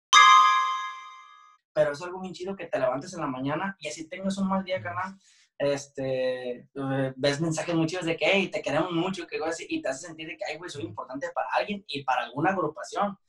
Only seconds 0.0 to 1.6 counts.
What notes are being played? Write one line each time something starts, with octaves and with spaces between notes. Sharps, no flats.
C6 D6 D#6 G#6 C7 D7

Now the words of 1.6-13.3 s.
Pero es algo bien chido que te levantes en la mañana y así tengas un mal día, canal. Este, eh, ves mensajes muy chidos de que, hey, te queremos mucho, que así, y te hace sentir de que, ay, güey, soy importante para alguien y para alguna agrupación.